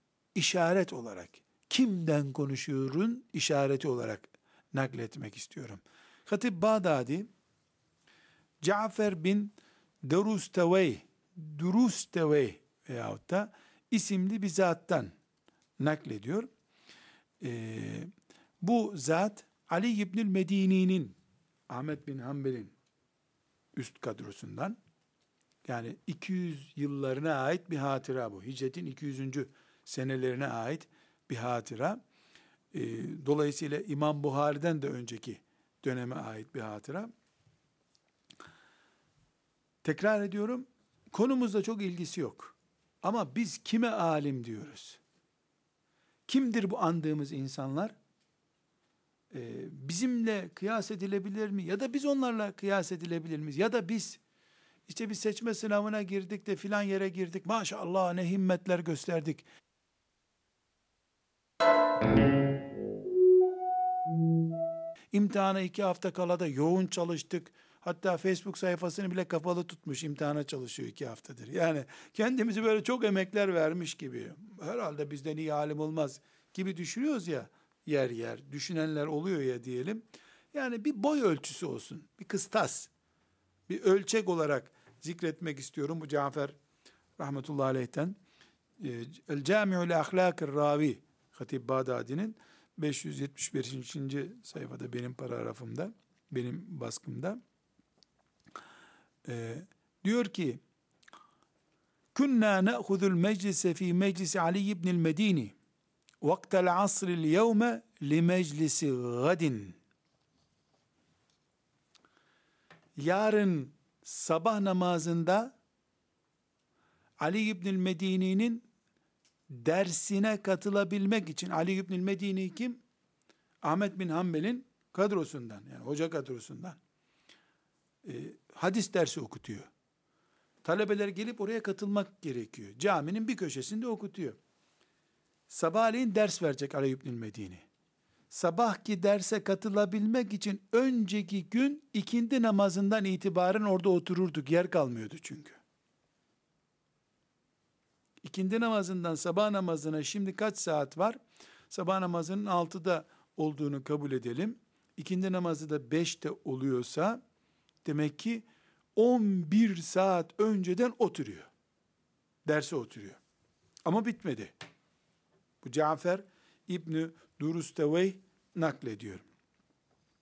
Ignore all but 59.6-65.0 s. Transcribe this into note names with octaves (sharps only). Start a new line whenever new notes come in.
A#3 D4 B4 C5 E5
C2 A2
C#3
G#1
F#4
F#5
E3
E5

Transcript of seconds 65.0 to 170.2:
İmtihana iki hafta kala da yoğun çalıştık. Hatta Facebook sayfasını bile kapalı tutmuş imtihana çalışıyor iki haftadır. Yani kendimizi böyle çok emekler vermiş gibi. Herhalde bizden iyi alim olmaz gibi düşünüyoruz ya yer yer. Düşünenler oluyor ya diyelim. Yani bir boy ölçüsü olsun. Bir kıstas. Bir ölçek olarak zikretmek istiyorum. Bu Cafer rahmetullahi aleyhten. Ee, El Cami'ül Ahlakir Ravi Hatib Bağdadi'nin 575. sayfada benim paragrafımda, benim baskımda ee, diyor ki Kunna ne'khudul meclise fi meclisi Ali ibn el Medini vaktel asril yevme li meclisi gadin yarın sabah namazında Ali İbnül Medini'nin dersine katılabilmek için Ali İbnül Medini kim? Ahmet bin Hanbel'in kadrosundan yani hoca kadrosundan e, hadis dersi okutuyor. Talebeler gelip oraya katılmak gerekiyor. Caminin bir köşesinde okutuyor. Sabahleyin ders verecek Ali İbnül Medini. Sabahki derse katılabilmek için önceki gün ikindi namazından itibaren orada otururduk. Yer kalmıyordu çünkü. İkindi namazından sabah namazına şimdi kaç saat var? Sabah namazının 6'da olduğunu kabul edelim. İkindi namazı da 5'te oluyorsa demek ki 11 saat önceden oturuyor. Derse oturuyor. Ama bitmedi. Bu Cafer İbni Durustevey naklediyor.